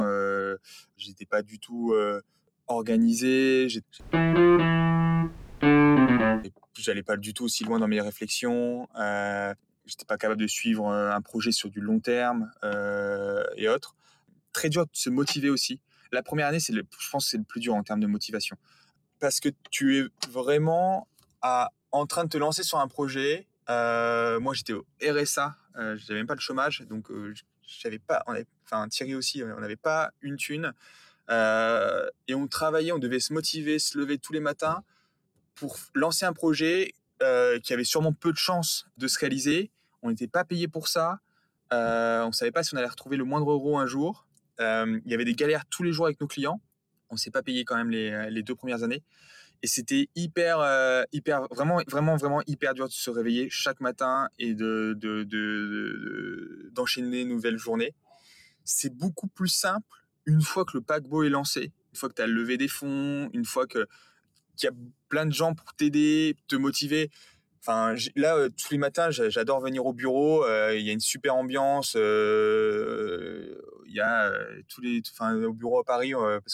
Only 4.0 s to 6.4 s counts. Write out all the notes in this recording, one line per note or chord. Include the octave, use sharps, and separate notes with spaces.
E3
F3
E3
D3
C3
B2
A2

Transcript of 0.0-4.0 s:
euh, j'étais pas du tout euh, organisé.